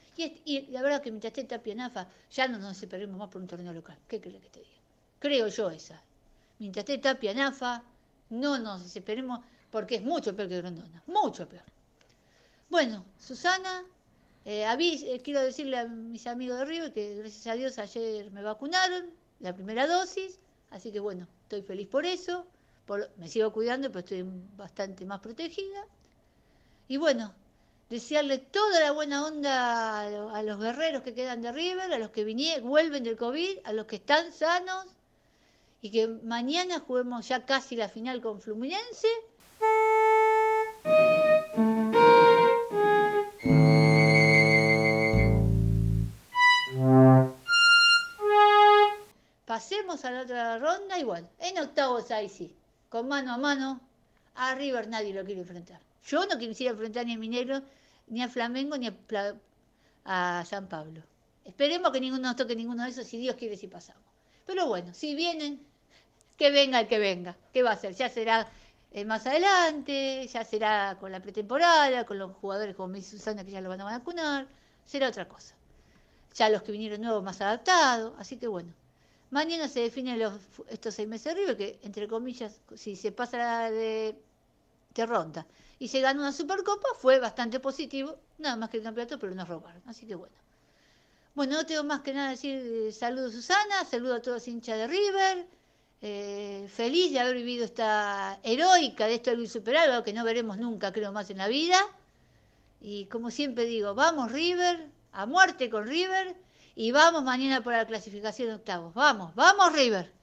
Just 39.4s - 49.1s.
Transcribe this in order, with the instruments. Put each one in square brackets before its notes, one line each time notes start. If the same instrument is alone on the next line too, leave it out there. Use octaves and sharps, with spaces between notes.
[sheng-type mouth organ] A4
[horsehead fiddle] D#5
A3
A#4 C5
G#4
[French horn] A2 [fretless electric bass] D#3 C4 [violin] C7 C#7
[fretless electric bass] A1 G3
[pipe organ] B5
C3
F6
G#4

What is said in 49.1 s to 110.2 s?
pasemos a la otra ronda igual. En octavos ahí sí, con mano a mano, a River nadie lo quiere enfrentar. Yo no quisiera enfrentar ni a Minero, ni a Flamengo, ni a, San Pablo. Esperemos que ninguno nos toque ninguno de esos, si Dios quiere, si pasamos. Pero bueno, si vienen, que venga el que venga. ¿Qué va a ser? Ya será eh, más adelante, ya será con la pretemporada, con los jugadores como dice Susana que ya lo van a vacunar, será otra cosa. Ya los que vinieron nuevos más adaptados, así que bueno. Mañana se definen estos seis meses de River, que entre comillas, si se pasa de, de ronda y se gana una Supercopa, fue bastante positivo, nada más que el campeonato, pero nos robaron. Así que bueno. Bueno, no tengo más que nada decir eh, saludos Susana, saludo a todos los hinchas de River, eh, feliz de haber vivido esta heroica de esto del algo que no veremos nunca, creo, más en la vida. Y como siempre digo, vamos River, a muerte con River, y vamos mañana por la clasificación de octavos. Vamos, vamos River.